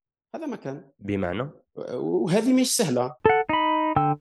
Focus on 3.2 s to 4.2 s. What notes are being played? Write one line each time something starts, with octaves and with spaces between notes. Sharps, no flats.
A4 F#5
D#4 B5
D3 G5 E6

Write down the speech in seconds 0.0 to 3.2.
هذا ما كان بمعنى؟ وهذه مش سهلة.